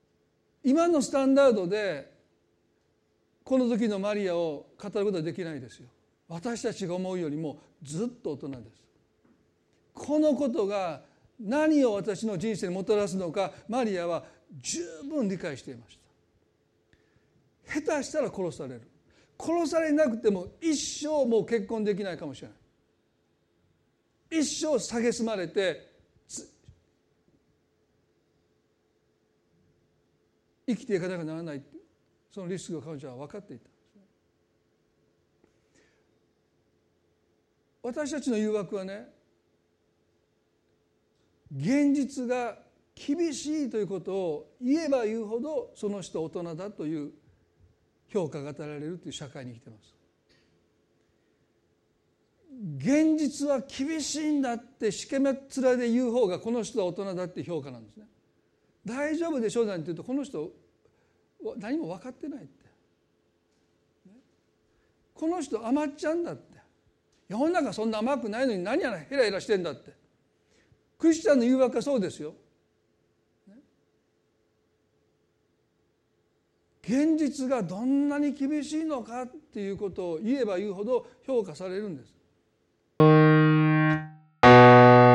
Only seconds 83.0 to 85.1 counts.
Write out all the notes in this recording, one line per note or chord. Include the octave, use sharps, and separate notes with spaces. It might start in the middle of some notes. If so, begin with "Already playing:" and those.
Already playing: D#3
B2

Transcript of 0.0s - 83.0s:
今のスタンダードでこの時のマリアを語ることはできないですよ。私たちが思うよりもずっと大人です。このことが何を私の人生にもたらすのかマリアは十分理解していました。下手したら殺される。殺されなくても一生もう結婚できないかもしれない。一生蔑まれて生きていかなきゃならない。そのリスクを彼女は分かっていた。私たちの誘惑はね現実が厳しいということを言えば言うほどその人大人だという評価が与えられるという社会に生きてます。現実は厳しいんだってしけめっ面で言う方がこの人は大人だって評価なんですね。大丈夫でしょうなんて言うとこの人何も分かってないって。この人甘っちゃうんだって。世の中そんな甘くないのに何やらヘラヘラしてんだって。クリスチャンの誘惑はそうですよ。現実がどんなに厳しいのかっていうことを言えば言うほど評価されるんです。